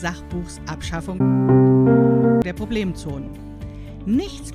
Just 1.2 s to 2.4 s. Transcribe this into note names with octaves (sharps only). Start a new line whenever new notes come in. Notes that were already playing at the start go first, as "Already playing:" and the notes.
Already playing: C3 G3
C3
A#3
A#3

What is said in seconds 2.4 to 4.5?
der Problemzonen. Nichts